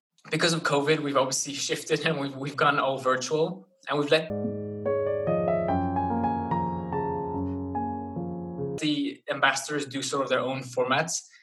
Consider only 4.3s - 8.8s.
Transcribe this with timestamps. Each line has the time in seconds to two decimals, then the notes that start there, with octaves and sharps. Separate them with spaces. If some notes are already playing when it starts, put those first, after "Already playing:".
Already playing: G#2 D5
4.44 G#2
4.86 G#3 C#5
5.06 D5
5.27 F3 D#5
5.48 E5
5.68 F#2 G5
5.96 G#5
6.10 A#3
6.24 G#5
6.51 F3 A#5
6.92 C#3 A5
7.34 F#2
7.75 A#3 G#5
8.16 F3
8.58 C#3